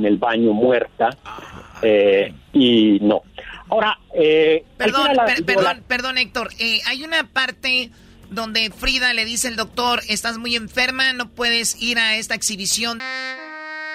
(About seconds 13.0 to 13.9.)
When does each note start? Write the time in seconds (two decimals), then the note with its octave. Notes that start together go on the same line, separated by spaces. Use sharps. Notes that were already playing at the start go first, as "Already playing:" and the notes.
Already playing: C4
13.39 D#4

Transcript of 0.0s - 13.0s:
el baño muerta eh, y no. Ahora, eh, perdón, perdón, perdón, Héctor, hay una parte donde Frida le dice al doctor, estás muy enferma, no puedes ir a esta exhibición